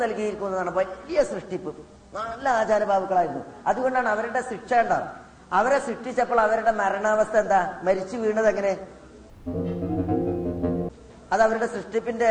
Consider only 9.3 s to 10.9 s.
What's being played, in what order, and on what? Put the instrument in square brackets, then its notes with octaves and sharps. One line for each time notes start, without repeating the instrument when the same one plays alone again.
[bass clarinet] F2
[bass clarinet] F#2 [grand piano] F3 C4 F4 A#4
[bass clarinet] F#2
G#2
F#2
[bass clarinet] G#2 [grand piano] F3 C4 F4 A#4
[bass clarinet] F#2
F2
[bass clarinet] F2 [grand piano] F3 C4 F4 A#4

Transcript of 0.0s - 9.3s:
നൽകിയിരിക്കുന്നതാണ്. വലിയ സൃഷ്ടിപ്പ്. നല്ല ആചാരഭാവുക്കളായിരുന്നു. അതുകൊണ്ടാണ് അവരുടെ ശിക്ഷ ഉണ്ടാവും അവരെ സൃഷ്ടിച്ചപ്പോൾ അവരുടെ മരണാവസ്ഥ എന്താ? മരിച്ചു വീണത് എങ്ങനെ?